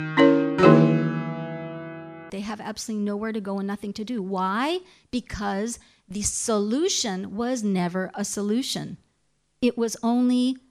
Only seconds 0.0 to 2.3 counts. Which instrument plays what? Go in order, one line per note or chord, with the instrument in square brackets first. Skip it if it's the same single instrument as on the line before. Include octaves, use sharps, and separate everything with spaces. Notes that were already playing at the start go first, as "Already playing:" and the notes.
Already playing: [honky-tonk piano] D#3
[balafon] C#4 E4 A#4 C#5
[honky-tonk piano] F#3
[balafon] D#3 A#3 D#4 G#4 C#5 [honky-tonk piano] E3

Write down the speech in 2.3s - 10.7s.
They have absolutely nowhere to go and nothing to do. Why? Because the solution was never a solution, it was only